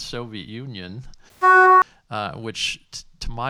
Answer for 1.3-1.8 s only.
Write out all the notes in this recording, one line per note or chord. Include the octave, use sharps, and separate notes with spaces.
F#4